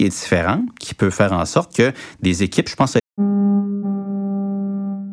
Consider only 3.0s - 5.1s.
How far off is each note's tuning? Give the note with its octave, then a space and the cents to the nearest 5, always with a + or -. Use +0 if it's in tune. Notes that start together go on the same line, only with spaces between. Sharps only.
G3 +45
G3 +15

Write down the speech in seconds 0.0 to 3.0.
est différente, qui peut faire en sorte que des équipes, je pense que ça a